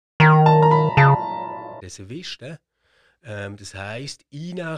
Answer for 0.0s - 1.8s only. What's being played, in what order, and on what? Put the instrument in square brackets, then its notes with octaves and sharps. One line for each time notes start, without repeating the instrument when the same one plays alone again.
[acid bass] D#3 [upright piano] A#5
[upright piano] A5
A#5
B5
[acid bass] C#3 [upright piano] A5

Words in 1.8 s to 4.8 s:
Reservisten. Ähm, das heißt, ihnen